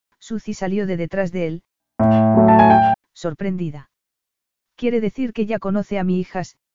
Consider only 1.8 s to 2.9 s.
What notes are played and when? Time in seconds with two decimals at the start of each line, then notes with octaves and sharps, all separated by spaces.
2.00 A2
2.34 F#3 A3
2.48 A5
2.59 G#5
2.70 G5